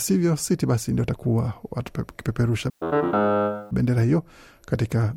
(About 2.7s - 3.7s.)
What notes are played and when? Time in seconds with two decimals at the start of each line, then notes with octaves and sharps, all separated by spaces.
2.82 E2
2.92 D3
3.03 F2
3.13 G#2